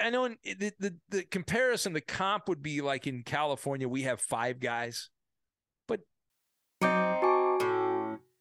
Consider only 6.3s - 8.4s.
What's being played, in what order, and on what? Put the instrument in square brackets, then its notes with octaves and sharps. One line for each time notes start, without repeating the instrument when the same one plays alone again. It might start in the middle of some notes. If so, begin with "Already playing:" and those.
[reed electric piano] F#3 D6 G6 [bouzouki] C4 D#4 [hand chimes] D#5 C#7
[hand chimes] F#4 G#5 [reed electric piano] A5 C#6 D6
[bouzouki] A2 C#4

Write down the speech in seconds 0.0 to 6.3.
I know in, the, the the comparison, the comp would be like in California, we have five guys, but